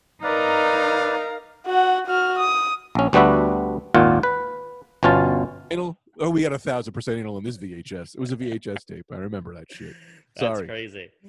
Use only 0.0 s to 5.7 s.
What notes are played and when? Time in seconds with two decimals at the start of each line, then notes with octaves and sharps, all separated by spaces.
0.24 D#4 A#4 B4 D5 F5 A#5
1.66 F#4 F#5
2.07 F#4 F6
2.39 D#6
2.95 A#1 C#4
3.13 D2 G3 B3 D4 F#4 E5
3.94 G#1 D#2 A#2 F4 F#5
4.23 B4
5.03 G1 B2 C#4 F4 A5